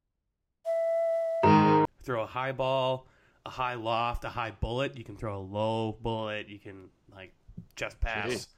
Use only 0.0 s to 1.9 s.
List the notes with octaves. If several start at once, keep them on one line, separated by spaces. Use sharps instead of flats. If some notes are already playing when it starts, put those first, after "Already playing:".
E5
G#2 D#3 A#4 A#5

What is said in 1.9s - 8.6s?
throw a high ball, a high loft, a high bullet. You can throw a low bullet. You can like just pass.